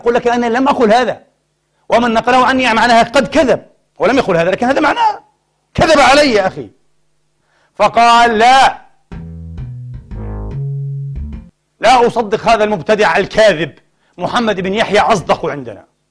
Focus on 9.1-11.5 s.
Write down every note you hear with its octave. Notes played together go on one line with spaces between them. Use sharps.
E2
B2
F#1
G#1
C#3
D2
F3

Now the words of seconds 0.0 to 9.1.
أقول لك أنا لم أقل هذا. ومن نقله عني معناها قد كذب. ولم يقل هذا لكن هذا معناه كذب علي يا أخي. فقال لا.